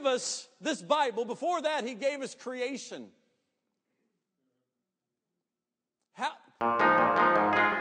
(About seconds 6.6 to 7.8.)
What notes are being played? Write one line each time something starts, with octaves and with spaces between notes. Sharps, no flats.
A#2
F3 G#3 D#4
A#2
F3 G#3 D#4
G#2
G#3 F4 G#4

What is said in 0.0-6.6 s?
us this Bible, before that, He gave us creation. How,